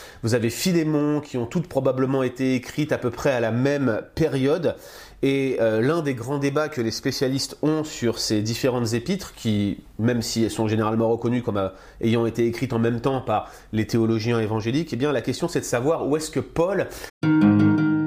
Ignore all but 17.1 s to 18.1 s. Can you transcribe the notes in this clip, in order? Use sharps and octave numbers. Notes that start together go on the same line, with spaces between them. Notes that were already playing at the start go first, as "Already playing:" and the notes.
D#3
G#2
D#3
D#3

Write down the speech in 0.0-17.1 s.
vous avez Philémon, qui ont toutes probablement été écrites à peu près à la même période. Et l'un des grands débats que les spécialistes ont sur ces différentes épîtres, qui, même si elles sont généralement reconnues comme ayant été écrites en même temps par les théologiens évangéliques, eh bien la question c'est de savoir où est-ce que Paul